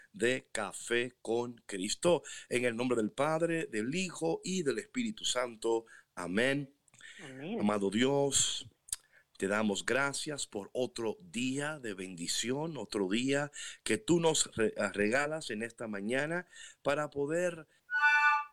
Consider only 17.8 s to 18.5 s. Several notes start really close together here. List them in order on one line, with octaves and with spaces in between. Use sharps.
F#6 A5 D6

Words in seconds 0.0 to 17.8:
de Café con Cristo. En el nombre del Padre, del Hijo y del Espíritu Santo. Amén. Amén. Amado Dios, te damos gracias por otro día de bendición, otro día que tú nos ah, regalas en esta mañana para poder